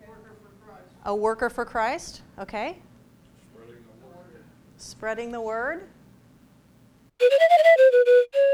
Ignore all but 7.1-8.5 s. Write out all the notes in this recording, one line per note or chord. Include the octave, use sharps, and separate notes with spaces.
B4
C#5
E5
F5
D#5
E5
C5
B4
B4
C#5